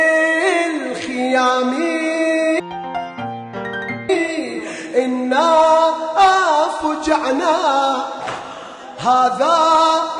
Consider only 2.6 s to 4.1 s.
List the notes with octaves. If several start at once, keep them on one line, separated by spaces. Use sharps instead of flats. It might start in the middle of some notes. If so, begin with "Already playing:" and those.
Already playing: F3 A#5
G5
C4
F5
A#2 G5
G3 A#3
A#6
G6
A#6
A#2 C7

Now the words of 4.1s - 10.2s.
إنا فجعنا هذا